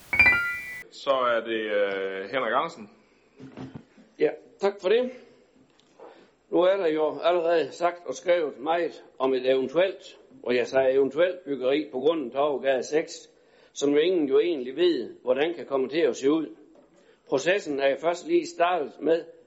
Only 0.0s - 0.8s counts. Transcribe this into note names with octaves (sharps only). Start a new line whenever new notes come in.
C#7
D7
B6
F6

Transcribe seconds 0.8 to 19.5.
Så er det øh, Henrik Andersen. Ja, tak for det. Nu er der jo allerede sagt og skrevet meget om et eventuelt, og jeg sagde eventuelt byggeri på grunden Torvgade 6, som jo ingen jo egentlig ved, hvordan kan komme til at se ud. Processen er først lige startet med,